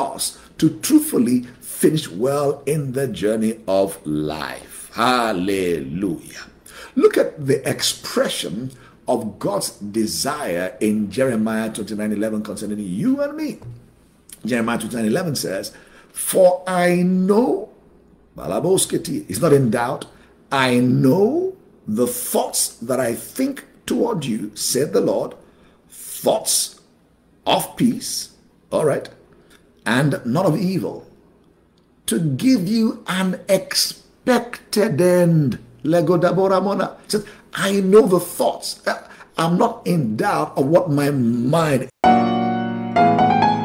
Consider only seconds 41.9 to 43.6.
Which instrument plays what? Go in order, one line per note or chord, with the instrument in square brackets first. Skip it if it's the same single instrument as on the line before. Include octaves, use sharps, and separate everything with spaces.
[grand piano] A#2 F#3 A#3 D4 [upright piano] F#5
[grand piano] A2 E3 G#3 B3 [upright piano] F5
[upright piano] F#5
G5
G#5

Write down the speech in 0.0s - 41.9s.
us to truthfully finish well in the journey of life. Hallelujah. Look at the expression of God's desire in Jeremiah 29 11 concerning you and me. Jeremiah 29 11 says, For I know, he's not in doubt, I know the thoughts that I think toward you, said the Lord, thoughts of peace, all right, and not of evil, to give you an expected end. Lego Daboramona says, I know the thoughts. Uh, I'm not in doubt of what my mind